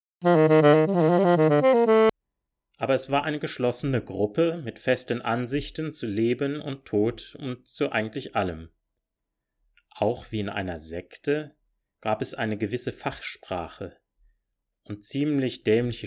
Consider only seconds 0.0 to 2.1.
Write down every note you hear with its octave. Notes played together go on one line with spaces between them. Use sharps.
F3
D#3
D#3
D3
D#3
G3
F3
D#3
F3
G3
F3
D#3
D3
C4
A#3
A3